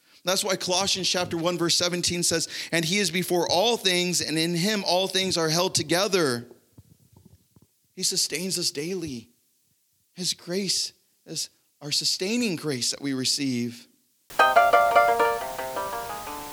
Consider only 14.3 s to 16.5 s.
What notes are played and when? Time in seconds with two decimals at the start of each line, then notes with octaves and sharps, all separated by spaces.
14.39 C3 D#5 G5
14.56 C3 D5 F5
14.73 C3 D5 F5
14.91 A#3 D5 F5
15.08 A#3
15.19 A#4 D5
15.25 A#3
15.41 C3
15.58 C3
15.76 G3
15.93 A#3
16.09 G#3
16.27 D3